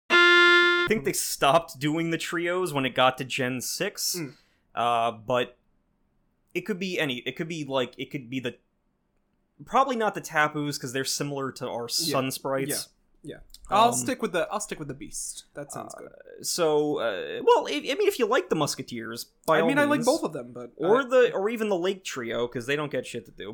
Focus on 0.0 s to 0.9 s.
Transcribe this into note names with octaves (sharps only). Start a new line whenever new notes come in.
F4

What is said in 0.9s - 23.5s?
think they stopped doing the trios when it got to Gen six, Mm. uh, but it could be any. It could be like it could be the probably not the Tapus because they're similar to our Sun sprites. Yeah. I'll Um, stick with the. I'll stick with the Beast. That sounds good. So uh, well, I, I mean, if you like the Musketeers, by I mean, I like both of them, but or the or even the Lake Trio because they don't get shit to do.